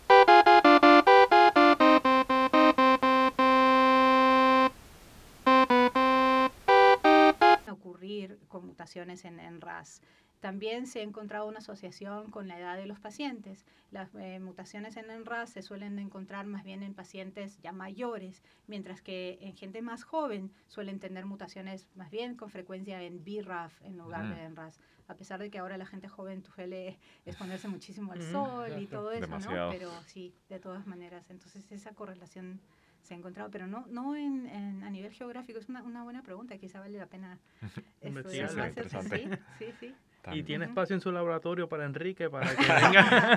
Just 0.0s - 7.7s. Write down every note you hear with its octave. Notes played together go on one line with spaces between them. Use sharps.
G4 B4
F4 G#4
F4 G#4
D4 F4
D4 F4
G4 B4
F4 G#4
D4 F4
C4 D#4
C4
C4
C4 D#4
C4
C4
C4
C4
B3
C4
G4 B4
D#4 G4
F4 G#4